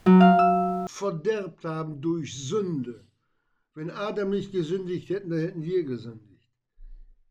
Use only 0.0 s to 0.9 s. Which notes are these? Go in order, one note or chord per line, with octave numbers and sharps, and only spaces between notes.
F#3
F5
E6